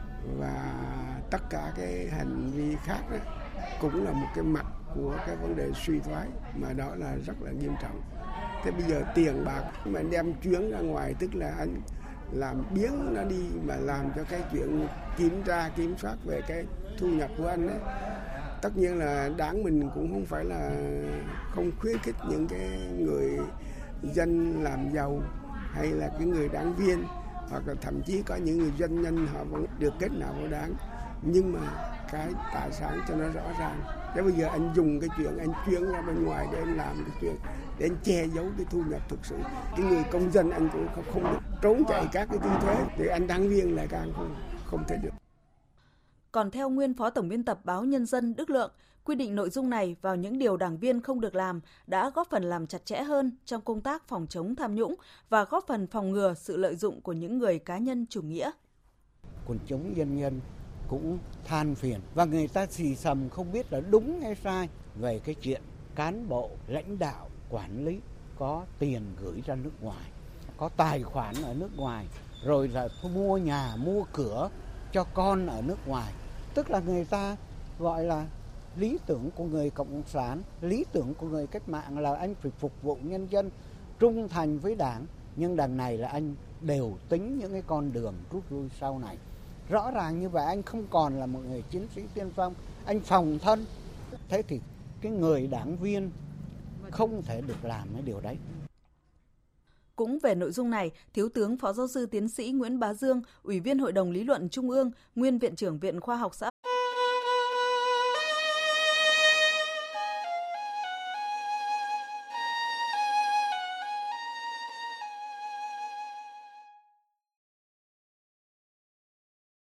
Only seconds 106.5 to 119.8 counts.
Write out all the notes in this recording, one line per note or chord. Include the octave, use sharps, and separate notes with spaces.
B4
B4
B4
B4
D#5
G#5
F5
G#5
F#5
G#5
A#5
G#5
F#5
G#5
A#5
A#5
G#5